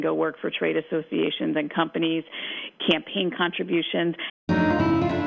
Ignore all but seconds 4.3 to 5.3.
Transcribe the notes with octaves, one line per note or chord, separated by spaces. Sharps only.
F#3 A3 D4 D#4
F4
C#3 E4
F4
A3 D4 E4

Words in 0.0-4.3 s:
go work for trade associations and companies, campaign contributions,